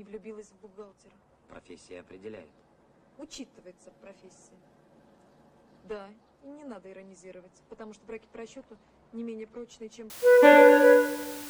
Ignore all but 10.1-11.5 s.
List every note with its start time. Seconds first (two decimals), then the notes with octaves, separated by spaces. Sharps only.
10.23 B4
10.42 D4 C#5
10.56 B4
10.69 C#5
10.82 B4